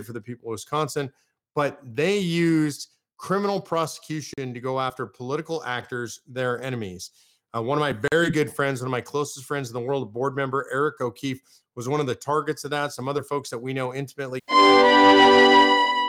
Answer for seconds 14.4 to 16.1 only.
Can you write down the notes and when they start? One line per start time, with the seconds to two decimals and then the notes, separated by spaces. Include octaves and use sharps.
14.53 B3 D4 G4 C6
14.88 B5